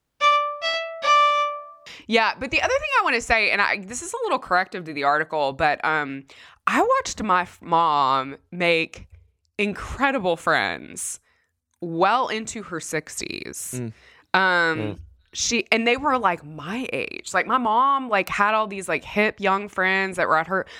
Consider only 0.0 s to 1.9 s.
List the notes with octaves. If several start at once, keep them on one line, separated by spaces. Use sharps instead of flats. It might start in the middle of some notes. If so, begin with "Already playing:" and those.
D5
E5
D5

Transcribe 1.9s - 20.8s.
yeah. But the other thing I want to say, and I, this is a little corrective to the article, but um, I watched my f- mom make incredible friends well into her 60s. Mm. Um she and they were like my age. Like my mom like had all these like hip young friends that were at her